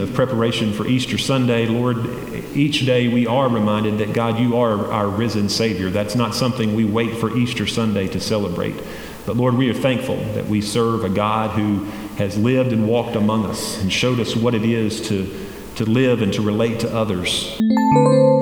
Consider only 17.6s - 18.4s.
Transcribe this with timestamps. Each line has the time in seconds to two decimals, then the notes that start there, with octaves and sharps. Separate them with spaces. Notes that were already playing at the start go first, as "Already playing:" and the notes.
Already playing: A3
17.70 C4
17.77 A5
17.92 D3 B4
18.06 C5
18.12 C4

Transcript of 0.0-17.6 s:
of preparation for Easter Sunday, Lord, each day we are reminded that God, you are our risen Savior. That's not something we wait for Easter Sunday to celebrate. But Lord, we are thankful that we serve a God who has lived and walked among us and showed us what it is to, to live and to relate to others